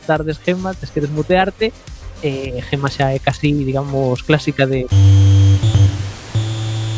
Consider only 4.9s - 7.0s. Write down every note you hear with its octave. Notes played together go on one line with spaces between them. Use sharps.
G2
A2
G2
A2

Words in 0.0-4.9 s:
tardes Gema, tes que desmutearte. Eh, Gema xa é casi, digamos, clásica de